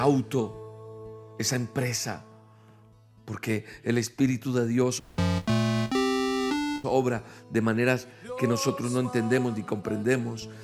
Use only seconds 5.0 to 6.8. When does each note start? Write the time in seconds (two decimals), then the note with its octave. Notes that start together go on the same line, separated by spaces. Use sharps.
5.18 F#2 F3
5.48 A#2 A3
5.92 C4 G4
6.51 D4